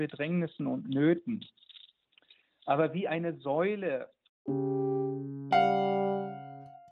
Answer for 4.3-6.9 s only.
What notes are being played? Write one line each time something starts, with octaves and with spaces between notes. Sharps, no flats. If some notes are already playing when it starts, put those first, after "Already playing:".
C#3 G4
G3 F5 F#5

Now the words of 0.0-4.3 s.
Bedrängnissen und Nöten. Aber wie eine Säule